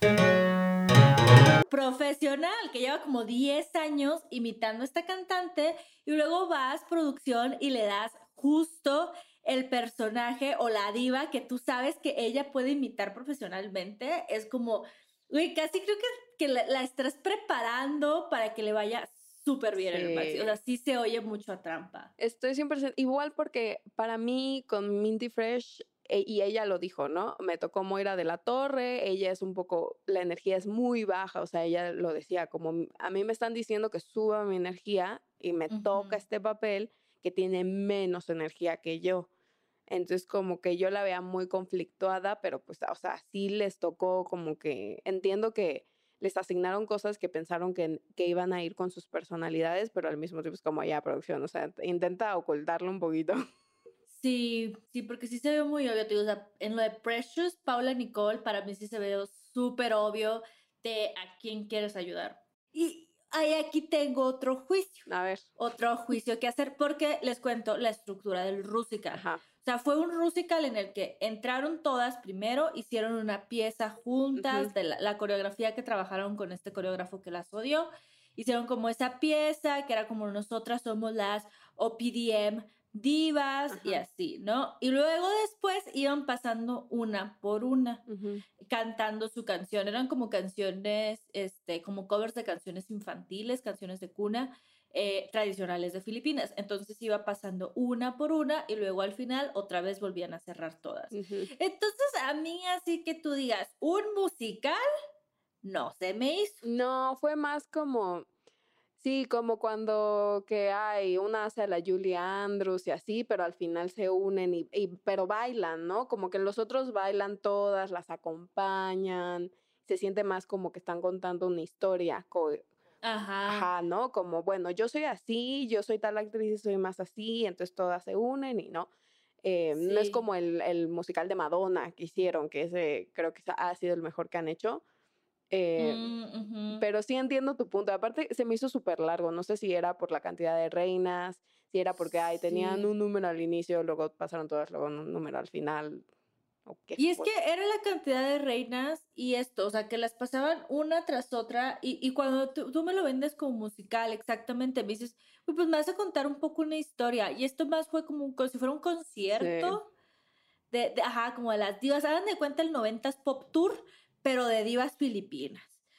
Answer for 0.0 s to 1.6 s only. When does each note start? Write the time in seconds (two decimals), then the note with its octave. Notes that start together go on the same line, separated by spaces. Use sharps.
0.02 G#3
0.18 F#3
0.89 B2
0.95 C#3
1.18 A#2
1.27 B2
1.36 C#3
1.46 D#3